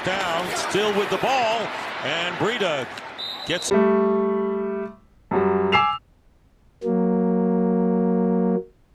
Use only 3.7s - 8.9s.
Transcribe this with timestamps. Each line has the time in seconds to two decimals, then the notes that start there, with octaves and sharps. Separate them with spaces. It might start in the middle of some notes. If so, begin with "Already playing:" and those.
3.71 G3 A3
5.31 F#2 F#3 G3
5.72 G#5 D6 E6 C7 E7 F7
6.84 F#3 A#3